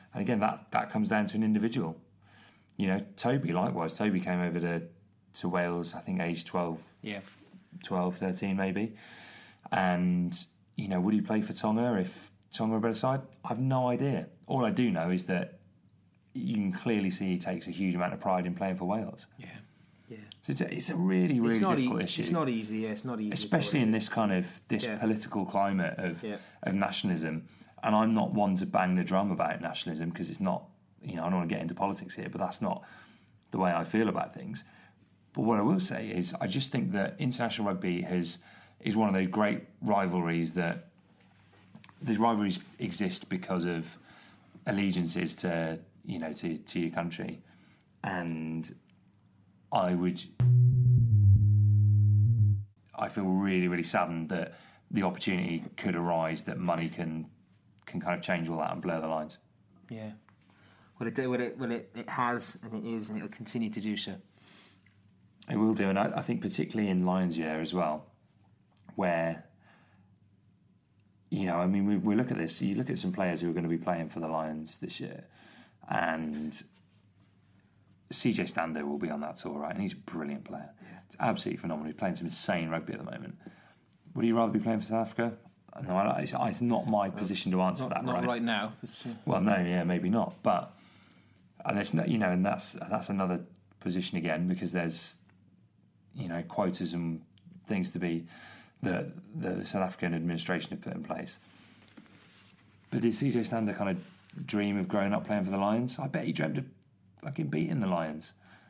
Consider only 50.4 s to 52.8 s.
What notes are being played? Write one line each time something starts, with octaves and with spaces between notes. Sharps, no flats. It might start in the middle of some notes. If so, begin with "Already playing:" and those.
Already playing: B2
B2
B2
A#2
G#2
G2
G#2
A#2
G#2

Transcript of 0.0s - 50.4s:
And again, that that comes down to an individual. You know, Toby likewise. Toby came over to to Wales, I think, age 12, yeah, 12, 13 maybe. And, you know, would he play for Tonga if Tonga were a better side? I've no idea. All I do know is that you can clearly see he takes a huge amount of pride in playing for Wales. yeah, yeah. So it's a, it's a really, really it's not difficult e- issue. It's not easy. Yeah, it's not easy. Especially in this kind of this Yeah. political climate of Yeah. of nationalism, and I'm not one to bang the drum about nationalism because it's not, you know, I don't want to get into politics here, but that's not the way I feel about things. But what I will say is, I just think that international rugby has is one of those great rivalries that these rivalries exist because of allegiances to you know to, to your country, and I would